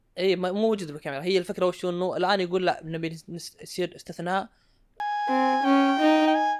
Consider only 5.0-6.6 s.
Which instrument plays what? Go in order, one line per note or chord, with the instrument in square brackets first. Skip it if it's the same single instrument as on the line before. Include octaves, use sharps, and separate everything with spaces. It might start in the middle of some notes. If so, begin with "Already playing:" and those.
Already playing: [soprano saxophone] G#5
[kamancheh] C4
[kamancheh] C#4 [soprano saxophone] G5
[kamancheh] D#4
[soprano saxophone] G5
G#5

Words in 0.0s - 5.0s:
إي مو موجود بالكاميرا. هي الفكرة وش إنه الآن يقول لا نبي يصير استثناء